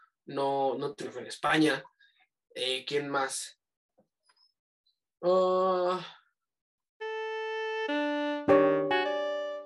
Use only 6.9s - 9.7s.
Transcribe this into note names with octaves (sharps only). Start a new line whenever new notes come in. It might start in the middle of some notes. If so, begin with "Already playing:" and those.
A4
D4
D#3 D4 G4 C#5
F#4 G#5
D5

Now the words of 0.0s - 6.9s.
no, no triunfó en España. Eh, ¿Quién más? Ah,